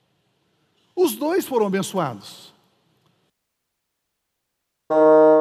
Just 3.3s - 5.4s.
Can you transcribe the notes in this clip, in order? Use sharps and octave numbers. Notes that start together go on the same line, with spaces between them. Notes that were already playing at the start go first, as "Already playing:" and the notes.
D#3